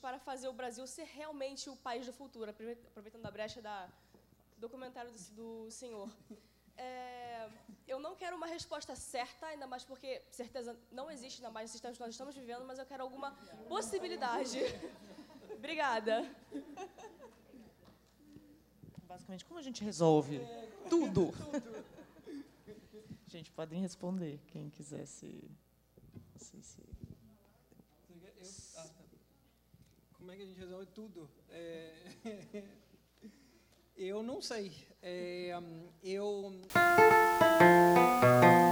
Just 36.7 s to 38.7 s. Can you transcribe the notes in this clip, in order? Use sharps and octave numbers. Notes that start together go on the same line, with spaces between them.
F4
A4
A4
E4
F3
B3
B2
F3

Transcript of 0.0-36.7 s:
para fazer o Brasil ser realmente o país do futuro, aproveitando a brecha da documentário do, do senhor. É, eu não quero uma resposta certa, ainda mais porque certeza não existe, ainda mais nos sistemas que nós estamos vivendo, mas eu quero alguma possibilidade. Obrigada. Basicamente, como a gente resolve é, tudo? tudo. Gente, podem responder, quem quiser se... Não sei se... Ah, tá. Como é que a gente resolve tudo? É... eu não sei. É, eu,